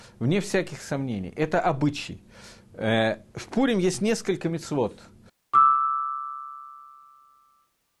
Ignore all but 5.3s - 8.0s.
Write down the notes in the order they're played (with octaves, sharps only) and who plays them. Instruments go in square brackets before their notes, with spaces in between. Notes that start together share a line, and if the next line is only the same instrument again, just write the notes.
[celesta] D6 E6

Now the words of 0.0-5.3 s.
вне всяких сомнений. Это обычай. Э, в Пурим есть несколько мецвод,